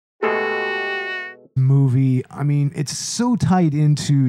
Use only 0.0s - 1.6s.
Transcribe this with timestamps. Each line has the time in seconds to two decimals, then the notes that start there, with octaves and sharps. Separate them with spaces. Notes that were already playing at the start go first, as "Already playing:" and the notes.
0.23 B2 G#3 A3 F#4 G4 A4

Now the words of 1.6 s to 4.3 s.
movie, I mean, it's so tied into